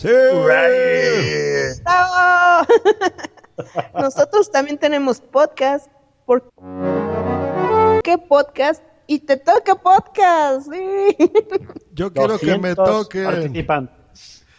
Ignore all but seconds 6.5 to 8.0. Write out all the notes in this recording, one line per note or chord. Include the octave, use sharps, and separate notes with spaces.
F#2
D#3 F#3
G#3
F#2
A3
D#3 B3
C#4
F#2
F#4
B4
F#2 A4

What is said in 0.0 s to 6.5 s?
Sí. ¡Bravo! Nosotros también tenemos podcast. ¿Por